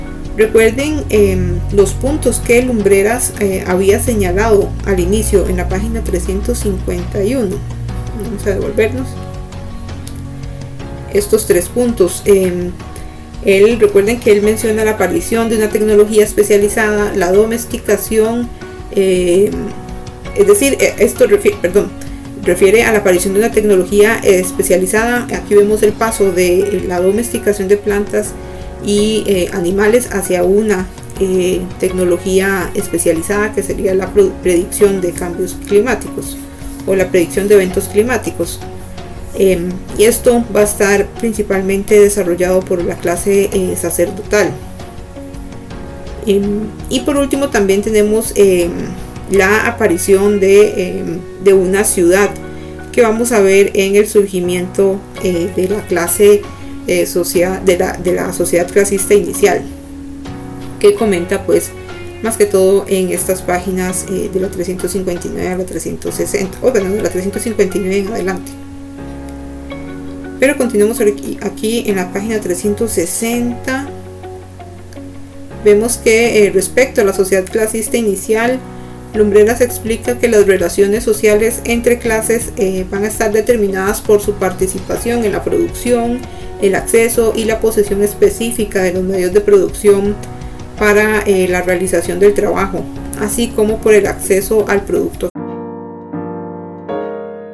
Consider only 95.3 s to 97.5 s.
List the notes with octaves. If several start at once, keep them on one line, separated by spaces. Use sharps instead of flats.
G2 F3 A#3
G2 F3 A#3
G#3 D#4 A#4 C#5 F5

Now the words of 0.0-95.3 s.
Recuerden em, los puntos que Lumbreras eh, había señalado al inicio en la página 351. Vamos a devolvernos. Estos tres puntos. Él, recuerden que él menciona la aparición de una tecnología especializada, la domesticación, em, es decir, e, esto refiere, perdón, refiere a la aparición de una tecnología especializada. Aquí vemos el paso de la domesticación de plantas y eh, animales hacia una eh, tecnología especializada que sería la predicción de cambios climáticos o la predicción de eventos climáticos. Em, y esto va a estar principalmente desarrollado por la clase eh, sacerdotal. Em, y por último también tenemos em, la aparición de, de, una ciudad que vamos a ver en el surgimiento de la clase eh, de, la, de la sociedad clasista inicial, que comenta pues más que todo en estas páginas eh, de la 359 a la 360, o bueno, de la 359 en adelante. Pero continuamos aquí, aquí en la página 360. Vemos que eh, respecto a la sociedad clasista inicial, Lumbreras explica que las relaciones sociales entre clases van a estar determinadas por su participación en la producción, el acceso y la posesión específica de los medios de producción para eh, la realización del trabajo, así como por el acceso al producto